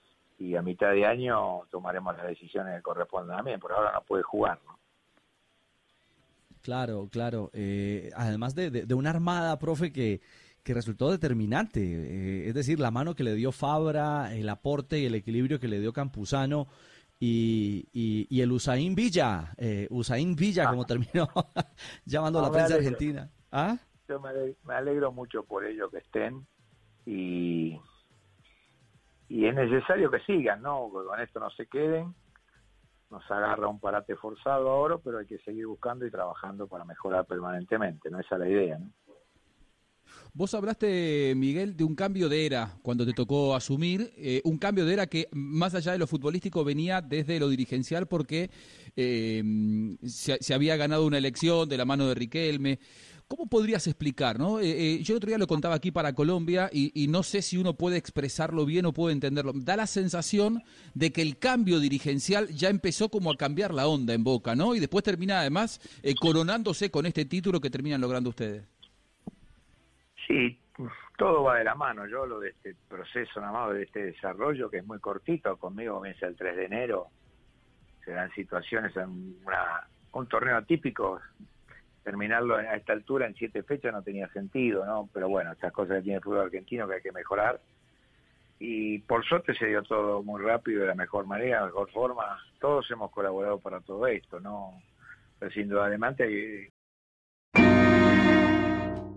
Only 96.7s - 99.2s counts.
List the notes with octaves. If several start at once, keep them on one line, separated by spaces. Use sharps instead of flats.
B1 G2 D#4 F4 D7